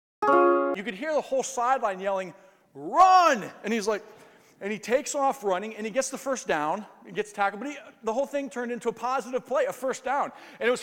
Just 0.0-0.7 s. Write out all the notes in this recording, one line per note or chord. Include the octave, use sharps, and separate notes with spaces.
G#4
C#4
F4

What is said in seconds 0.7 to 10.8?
You could hear the whole sideline yelling, Run! And he's like, and he takes off running and he gets the first down he gets tackled but he, the whole thing turned into a positive play a first down and it was